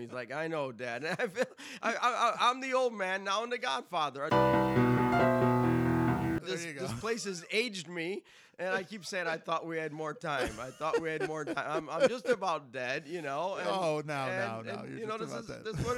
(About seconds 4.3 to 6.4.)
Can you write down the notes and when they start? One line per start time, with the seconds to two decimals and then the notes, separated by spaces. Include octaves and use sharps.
4.31 C2 B4 D5
4.53 C2
4.76 B2
4.97 B2
5.12 F5
5.19 B2 C5 E5
5.41 B2
5.64 E2
5.85 E2
6.08 C2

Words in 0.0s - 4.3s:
He's like, I know, Dad. And I feel, I, I, I'm the old man now in The Godfather.